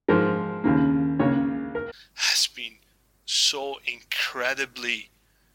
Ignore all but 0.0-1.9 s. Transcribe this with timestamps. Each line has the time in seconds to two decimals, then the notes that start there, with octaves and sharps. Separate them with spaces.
0.08 G#2 F3 G#3 A#4
0.64 D#2 C#3 A#3
1.19 C#2 C#3 A#3 C#5
1.75 A#4